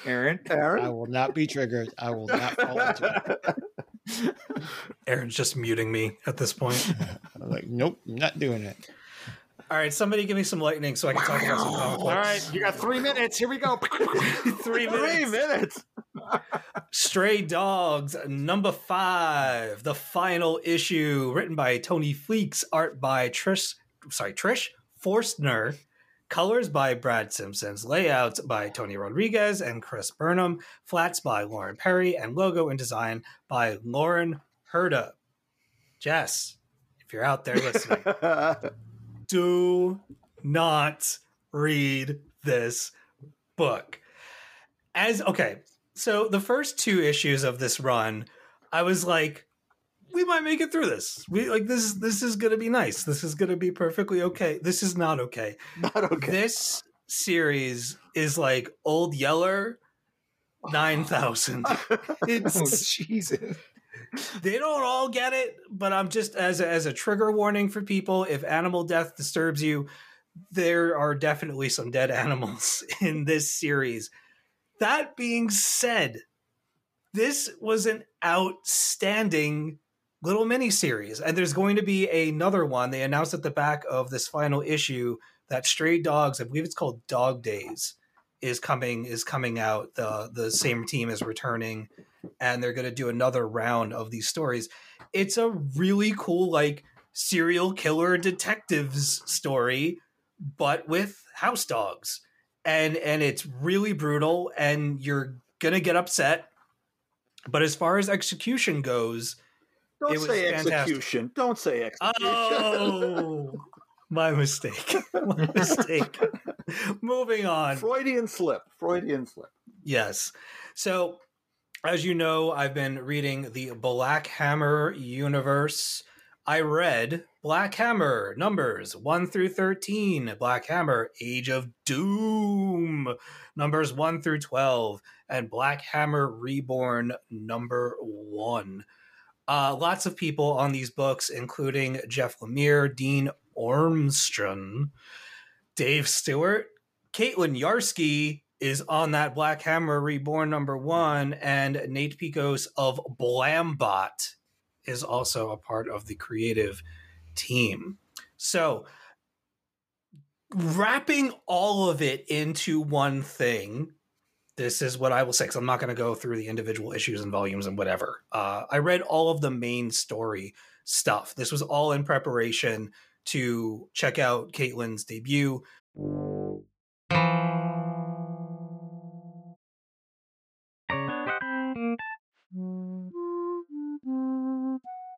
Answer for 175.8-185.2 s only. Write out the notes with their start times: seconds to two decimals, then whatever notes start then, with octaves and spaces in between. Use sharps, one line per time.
175.98 G1 D3
177.10 E3 F3
180.90 C#3 C#5 D5 A#5
181.08 B3 D4 C#5
181.26 G4 C5 D#5 E5 F#5
181.41 C4 B5 G6
181.76 A#3
181.99 A5
182.52 F#3
183.13 F4
183.70 D4
184.04 C4
184.85 F#5